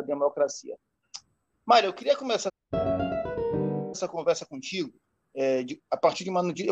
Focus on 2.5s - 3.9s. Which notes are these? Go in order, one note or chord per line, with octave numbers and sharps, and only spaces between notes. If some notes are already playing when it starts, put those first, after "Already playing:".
F#2 D3 F#3 A#3 C#4 E5
E5
F5
E5
B4
A#4
D3 G3 B3 D#4